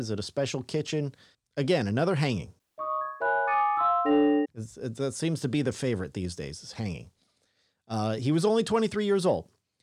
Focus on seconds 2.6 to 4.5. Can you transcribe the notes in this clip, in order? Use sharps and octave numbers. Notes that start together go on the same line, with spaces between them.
D#5 C#6 D#6
G#6
A#4 C#5 E5 G#5 B5 F#6
G#5 D6 D#6 A6 C#7 D#7
F5 C6 E6
D4 A4 C#5 G5 A#6 F7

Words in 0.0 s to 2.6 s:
Is it a special kitchen? Again, another hanging.